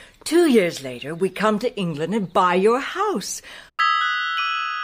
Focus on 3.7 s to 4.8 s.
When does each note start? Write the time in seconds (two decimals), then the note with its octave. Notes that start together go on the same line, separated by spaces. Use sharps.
3.79 D#6 E6 G#6 B6 G7
4.01 F#6
4.37 D6 D#7 F#7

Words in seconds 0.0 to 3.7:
two years later, we come to England and buy your house.